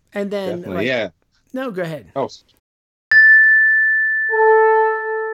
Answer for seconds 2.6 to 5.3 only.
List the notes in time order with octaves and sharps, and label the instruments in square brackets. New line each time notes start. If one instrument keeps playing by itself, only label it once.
[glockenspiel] A6
[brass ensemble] A4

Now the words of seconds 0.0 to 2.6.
And then like- yeah. No, go ahead. Oh,